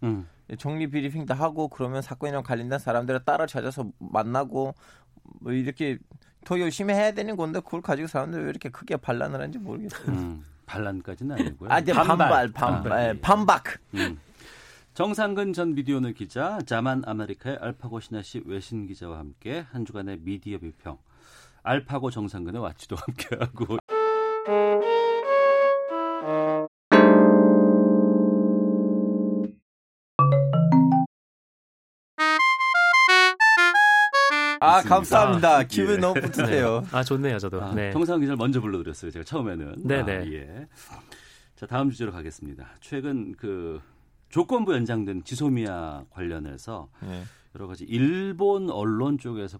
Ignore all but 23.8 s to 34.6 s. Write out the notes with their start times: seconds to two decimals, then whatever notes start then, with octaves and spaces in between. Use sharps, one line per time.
23.90 A4
24.47 G#3
24.84 A#4
25.26 C#5
25.90 E4
26.25 D#3
26.92 G3 A3 D4 D#4 G#4 C5
30.19 C#3
30.32 C#5
30.53 E3
30.72 C4
30.92 G5
32.19 D#4
32.39 C6
32.59 C6
32.74 F5
32.93 C6
33.08 F#4
33.40 A5
33.57 F4
33.75 G#5
34.14 C#5
34.31 D4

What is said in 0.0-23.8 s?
음. 정리 브리핑도 하고 그러면 사건이랑 관련된 사람들을 따라 찾아서 만나고 뭐 이렇게 더 열심히 해야 되는 건데 그걸 가지고 사람들이 왜 이렇게 크게 반란을 하는지 모르겠어요. 음. 반란까지는 아니고요. 아, 이제 반발, 반발, 아, 예, 예. 반박. 음. 정상근 전 미디어오늘 기자, 자만 아메리카의 알파고 신하 씨 외신 기자와 함께 한 주간의 미디어 비평. 알파고 정상근의 와치도 함께하고